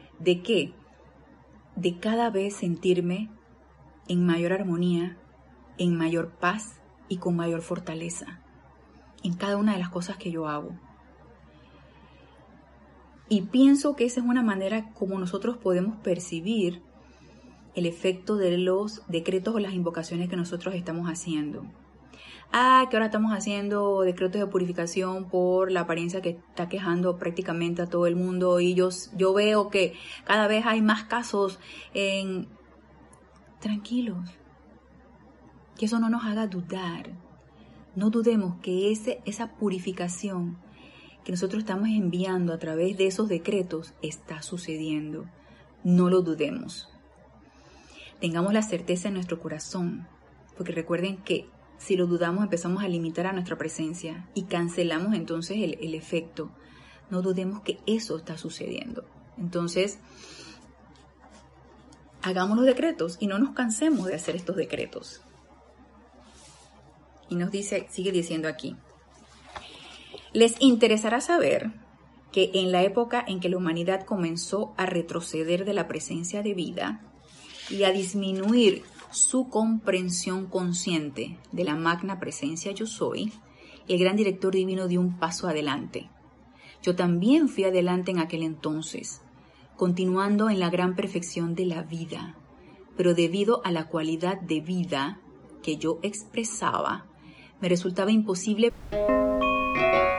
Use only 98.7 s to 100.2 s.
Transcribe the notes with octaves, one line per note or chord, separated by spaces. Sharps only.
G#3
C4
C#6 D#7
B3 F#4 E5 A#6 C7 D7
B4 C#5 F5 G#5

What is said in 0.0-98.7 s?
de qué? De cada vez sentirme en mayor armonía, en mayor paz, y con mayor fortaleza en cada una de las cosas que yo hago. Y pienso que esa es una manera como nosotros podemos percibir el efecto de los decretos o las invocaciones que nosotros estamos haciendo. Ah, que ahora estamos haciendo decretos de purificación por la apariencia que está quejando prácticamente a todo el mundo y yo, yo veo que cada vez hay más casos en... Tranquilos, que eso no nos haga dudar. No dudemos que ese, esa purificación que nosotros estamos enviando a través de esos decretos está sucediendo. No lo dudemos. Tengamos la certeza en nuestro corazón, porque recuerden que si lo dudamos empezamos a limitar a nuestra presencia y cancelamos entonces el, el efecto. No dudemos que eso está sucediendo. Entonces, hagamos los decretos y no nos cansemos de hacer estos decretos. Y nos dice, sigue diciendo aquí, les interesará saber que en la época en que la humanidad comenzó a retroceder de la presencia de vida y a disminuir su comprensión consciente de la magna presencia yo soy, el gran director divino dio un paso adelante. Yo también fui adelante en aquel entonces, continuando en la gran perfección de la vida, pero debido a la cualidad de vida que yo expresaba, me resultaba imposible